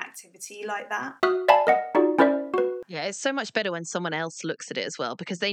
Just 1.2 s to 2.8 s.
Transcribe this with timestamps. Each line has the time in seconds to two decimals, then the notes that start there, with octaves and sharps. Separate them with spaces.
1.23 F#4 E5 D#6 F6 F#6
1.48 D5 E5 F5 G#5 A5 B5
1.67 A#4 D#5 F#5
1.95 D#4 F4 F#4 G#4 D5
2.19 C#4 E4 A#4 C5 D5 E5
2.54 F#4 B4